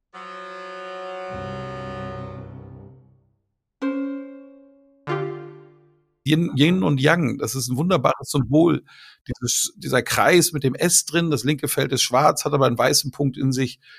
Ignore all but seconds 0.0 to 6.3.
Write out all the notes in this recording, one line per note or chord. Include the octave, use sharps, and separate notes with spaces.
F3 F#3
C2 G2
C#4 C5
D3 F4 G4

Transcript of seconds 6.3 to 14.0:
Yin, Yin und Yang. Das ist ein wunderbares Symbol. Dieses, dieser Kreis mit dem S drin, das linke Feld ist schwarz, hat aber einen weißen Punkt in sich.